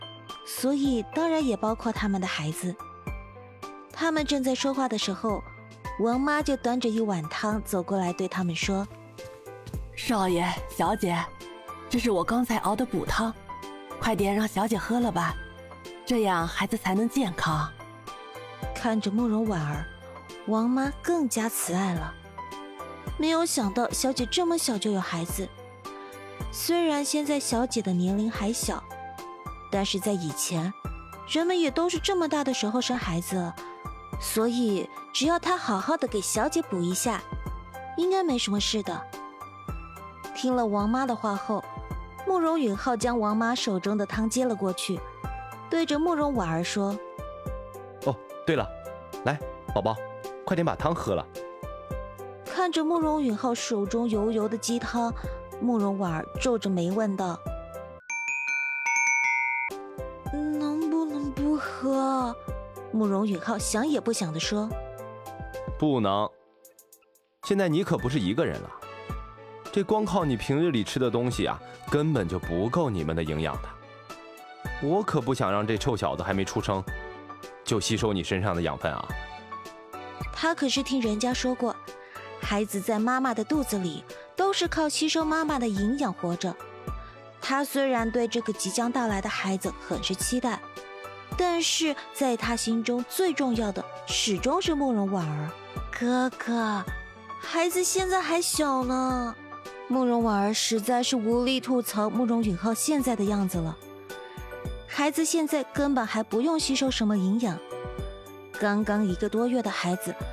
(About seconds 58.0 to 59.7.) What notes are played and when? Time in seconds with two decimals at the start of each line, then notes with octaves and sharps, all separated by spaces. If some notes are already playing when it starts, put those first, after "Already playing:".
Already playing: F#6
58.10 A#5 D7
58.28 D#7
58.47 F#6 D7
58.86 A#5 C#7
58.96 D7
59.07 C#7
59.24 A#5 C7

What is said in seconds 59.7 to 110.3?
：“能不能不喝？”慕容允浩想也不想的说。不能，现在你可不是一个人了，这光靠你平日里吃的东西啊，根本就不够你们的营养的。我可不想让这臭小子还没出生，就吸收你身上的养分啊。他可是听人家说过，孩子在妈妈的肚子里都是靠吸收妈妈的营养活着。他虽然对这个即将到来的孩子很是期待，但是在他心中最重要的始终是慕容婉儿。哥哥，孩子现在还小呢。慕容婉儿实在是无力吐槽慕容允浩现在的样子了。孩子现在根本还不用吸收什么营养，刚刚一个多月的孩子